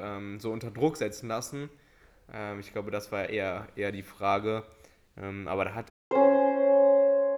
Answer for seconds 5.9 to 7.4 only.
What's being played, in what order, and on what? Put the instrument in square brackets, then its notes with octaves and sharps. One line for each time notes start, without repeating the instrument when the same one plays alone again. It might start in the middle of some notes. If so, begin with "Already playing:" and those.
[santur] C#4 C5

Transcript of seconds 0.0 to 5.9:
ähm, so unter Druck setzen lassen. Ähm, ich glaube, das war eher, eher die Frage. Ähm, aber da hat